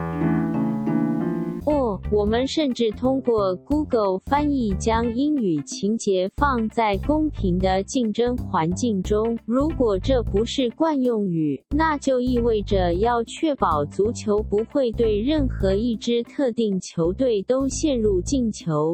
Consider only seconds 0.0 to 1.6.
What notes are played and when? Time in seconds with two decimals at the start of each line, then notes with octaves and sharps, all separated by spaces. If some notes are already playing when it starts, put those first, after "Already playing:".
Already playing: E2
0.13 D4
0.21 E3 A3 C#4
0.54 C#3 A3 C#4
0.87 E3 A#3 D4
1.20 F3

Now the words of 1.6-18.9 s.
哦我们甚至通过 Google 翻译将英语情节放在公平的竞争环境中。如果这不是惯用语，那就意味着要确保足球不会对任何一支特定球队都陷入进球。